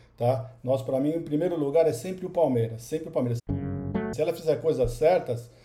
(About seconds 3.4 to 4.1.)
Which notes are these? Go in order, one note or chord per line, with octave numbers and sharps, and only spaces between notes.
G1 F#2 C#3
F#3 A3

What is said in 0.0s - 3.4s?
Tá? Nós, para mim, em primeiro lugar, é sempre o Palmeiras. Sempre o Palmeiras.